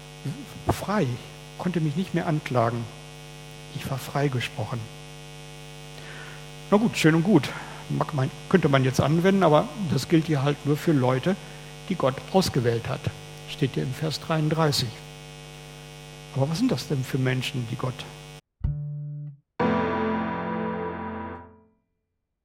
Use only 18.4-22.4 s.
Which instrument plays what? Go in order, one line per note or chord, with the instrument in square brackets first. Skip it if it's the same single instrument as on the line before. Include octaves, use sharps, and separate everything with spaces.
[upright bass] D3
[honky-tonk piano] F1 F2 A2 B3